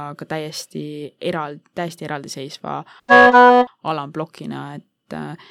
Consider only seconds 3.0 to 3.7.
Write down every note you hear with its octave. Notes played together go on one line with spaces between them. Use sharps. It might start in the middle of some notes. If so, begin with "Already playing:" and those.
B3 C#5
B3 B4